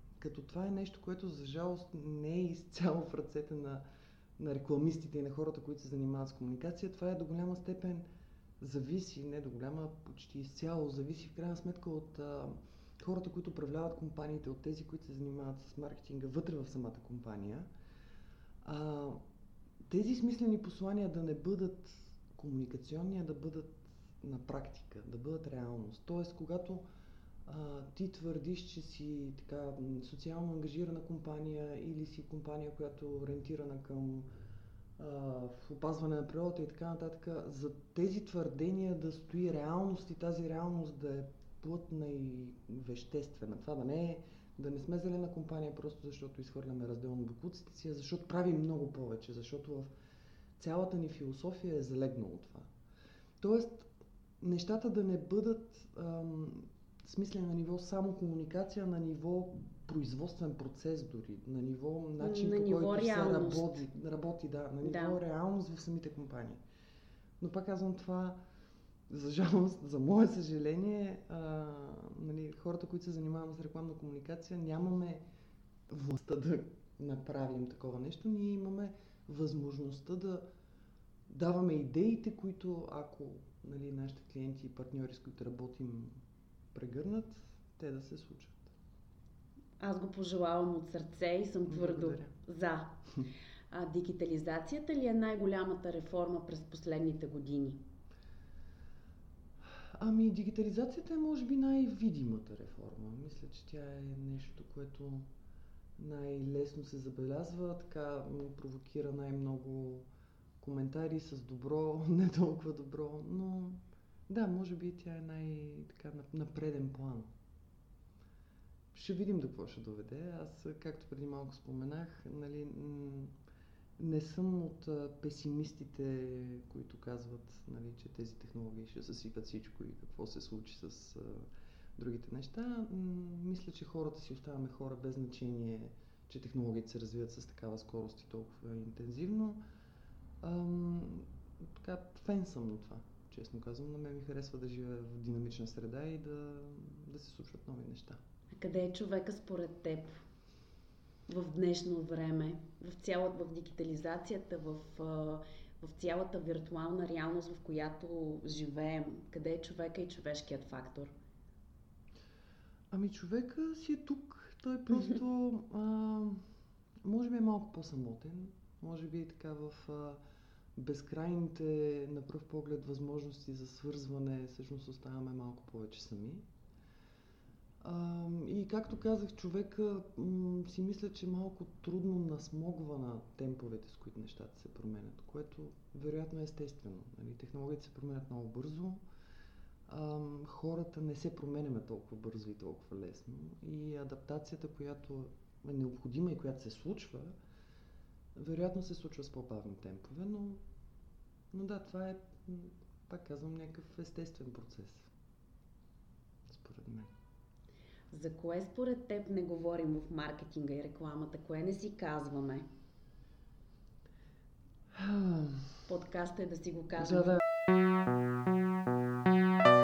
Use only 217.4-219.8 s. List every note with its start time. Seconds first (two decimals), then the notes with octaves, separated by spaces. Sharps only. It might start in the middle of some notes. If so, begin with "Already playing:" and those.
Already playing: E5
217.68 F#3
218.07 B2
218.47 F#3
218.87 B2
219.26 F#3
219.60 E5
219.65 B2 D5